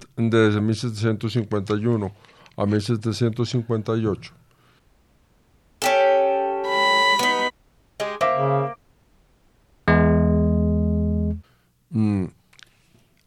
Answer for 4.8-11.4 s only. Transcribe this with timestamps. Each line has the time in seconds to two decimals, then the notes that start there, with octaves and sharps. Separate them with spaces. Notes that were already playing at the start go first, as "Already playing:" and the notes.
5.82 C#4 G4 A4
6.69 B5
7.19 B3 D#4
8.00 G#3 G4 G#4
8.21 A#3 C5 E5 D6
8.33 C#3
9.88 E2 G#3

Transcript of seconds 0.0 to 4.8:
desde 1751 a 1758,